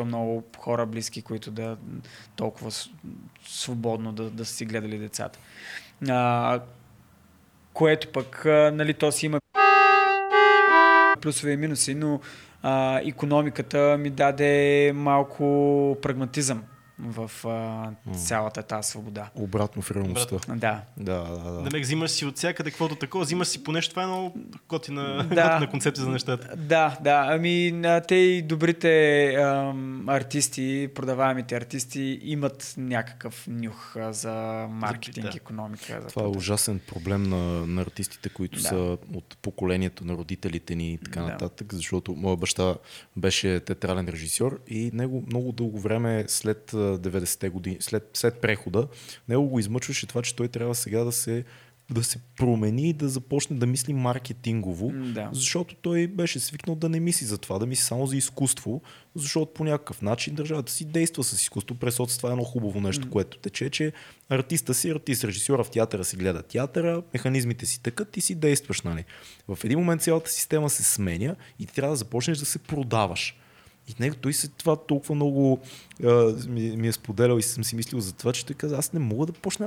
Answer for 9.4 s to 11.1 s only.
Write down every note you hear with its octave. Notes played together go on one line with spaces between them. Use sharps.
G4 G#4
G4 G#4
E4